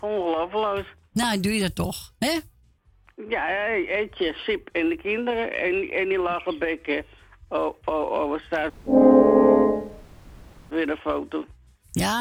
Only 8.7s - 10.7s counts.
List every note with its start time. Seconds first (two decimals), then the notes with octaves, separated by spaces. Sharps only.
8.88 D2 D3 G#3 C4
9.31 C4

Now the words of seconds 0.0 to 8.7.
ongelooflijk. Nou, doe je dat toch, hè? Ja, hey, Etje, Sip en de kinderen. En, en die lachen bekken. Oh, oh, oh, er staat